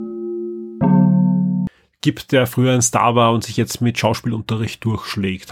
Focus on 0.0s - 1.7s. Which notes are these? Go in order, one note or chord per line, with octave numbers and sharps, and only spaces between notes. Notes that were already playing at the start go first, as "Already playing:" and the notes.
Already playing: A3 F4
D3 F#3 B3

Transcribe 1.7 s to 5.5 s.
gibt, der früher ein Star war und sich jetzt mit Schauspielunterricht durchschlägt.